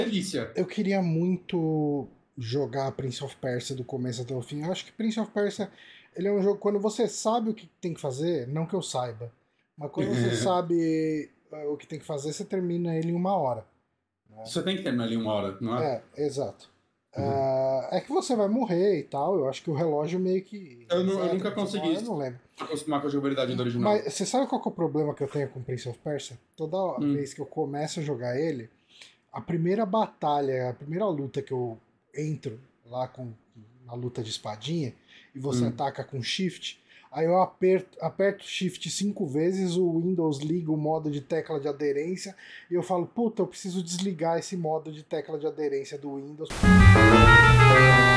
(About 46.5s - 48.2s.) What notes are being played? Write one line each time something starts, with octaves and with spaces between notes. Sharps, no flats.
F#2 G#4
G2 G4
A2 G#4
A#2 A4
A#2
B2 A#4
A4
B2
G#4
C3 G4
B2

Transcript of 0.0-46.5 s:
delícia. eu queria muito jogar Prince of Persia do começo até o fim. Eu acho que Prince of Persia ele é um jogo quando você sabe o que tem que fazer, não que eu saiba, mas quando você sabe eh, o que tem que fazer, você termina ele em uma hora. Né? Você tem que terminar ele em uma hora, não é? É, exato. Uhum. Uh, é que você vai morrer e tal. Eu acho que o relógio meio que. Eu, não, eu nunca consegui. Eu não lembro. Acostumar com a jogabilidade do original. Mas você sabe qual é o problema que eu tenho com Prince of Persia? Toda hum. vez que eu começo a jogar ele, a primeira batalha, a primeira luta que eu entro lá com na luta de espadinha e você hum. ataca com shift, Aí eu aperto, aperto Shift cinco vezes, o Windows liga o modo de tecla de aderência e eu falo, puta, eu preciso desligar esse modo de tecla de aderência do Windows